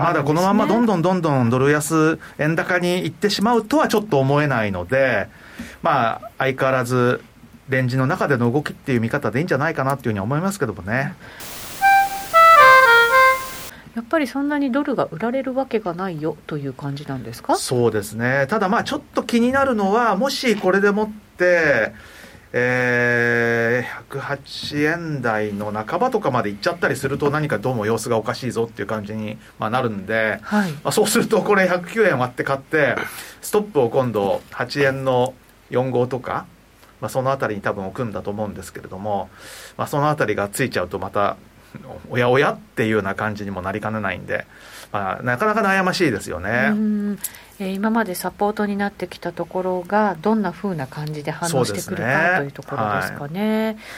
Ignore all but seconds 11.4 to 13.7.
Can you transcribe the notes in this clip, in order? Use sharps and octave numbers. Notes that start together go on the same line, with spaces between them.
G5
E5
D5
C5
C5
A#4
C5